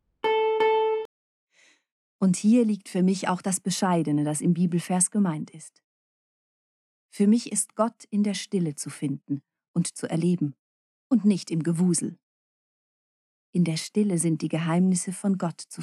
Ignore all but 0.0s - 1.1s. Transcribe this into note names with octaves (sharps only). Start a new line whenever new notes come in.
A4
A4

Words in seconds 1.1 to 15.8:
Und hier liegt für mich auch das Bescheidene, das im Bibelvers gemeint ist. Für mich ist Gott in der Stille zu finden und zu erleben und nicht im Gewusel. In der Stille sind die Geheimnisse von Gott zu